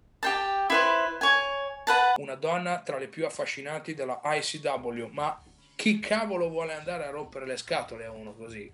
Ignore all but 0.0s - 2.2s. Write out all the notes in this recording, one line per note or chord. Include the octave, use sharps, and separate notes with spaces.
G4 G5 A5
E4 B4 C5
C#5 G#5
B4 F#5 A5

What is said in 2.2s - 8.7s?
una donna tra le più affascinanti della ICW, ma chi cavolo vuole andare a rompere le scatole a uno così?